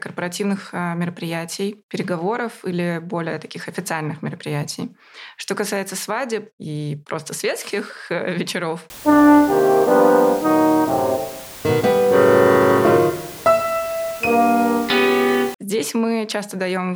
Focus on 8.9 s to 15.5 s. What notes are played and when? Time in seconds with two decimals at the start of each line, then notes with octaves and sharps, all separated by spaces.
9.06 C2 D4
9.49 C3 D#3 A#3 G4
9.86 F3 G3 A#3 B3 D4
10.42 A#2 D#3 F#3 D#4
10.87 F#2 A2 C3
11.65 B2 D#3
11.83 G3 B3
12.10 F#2 A2 C#3
12.85 D#3 F4
13.46 E5 E6
14.23 G2 A#3 D#7
14.90 C#2 B3 C#4 G4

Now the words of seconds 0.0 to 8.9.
корпоративных э, мероприятий, переговоров или более таких официальных мероприятий. Что касается свадеб и просто светских э, вечеров,